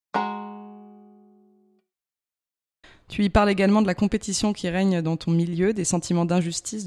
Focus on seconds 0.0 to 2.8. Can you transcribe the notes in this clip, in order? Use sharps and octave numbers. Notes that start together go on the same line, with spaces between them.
G#3 F#4 A#5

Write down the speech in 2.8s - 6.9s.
Tu y parles également de la compétition qui règne dans ton milieu, des sentiments d'injustice,